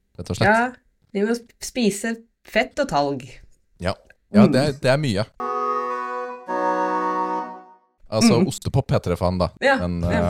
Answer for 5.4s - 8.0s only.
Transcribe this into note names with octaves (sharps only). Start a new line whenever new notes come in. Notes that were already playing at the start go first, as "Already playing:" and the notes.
Already playing: B3 F#4 G#4
B4
F#3 B3 D#4 F#4 C#5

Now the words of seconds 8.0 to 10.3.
Altså, Mm. ostepop heter det han, da. Ja, Men ja.